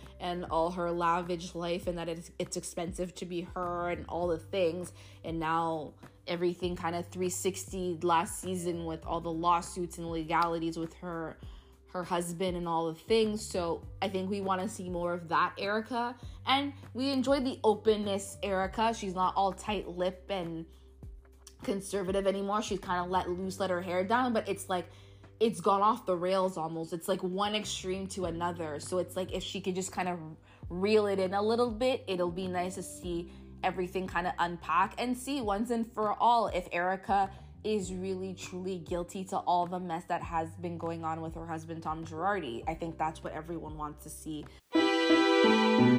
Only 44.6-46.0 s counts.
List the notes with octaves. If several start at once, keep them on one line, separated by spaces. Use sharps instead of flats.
E4 G4 B4
E4
A3
B2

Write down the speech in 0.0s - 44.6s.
and all her lavish life and that it's, it's expensive to be her and all the things. And now everything kind of 360 last season with all the lawsuits and legalities with her her husband and all the things. So I think we want to see more of that Erika. And we enjoy the openness Erika. She's not all tight lip and conservative anymore. She's kind of let loose, let her hair down, but it's like it's gone off the rails almost. It's like one extreme to another. So it's like if she could just kind of reel it in a little bit, it'll be nice to see everything kind of unpack and see once and for all if Erika is really truly guilty to all the mess that has been going on with her husband Tom Girardi. I think that's what everyone wants to see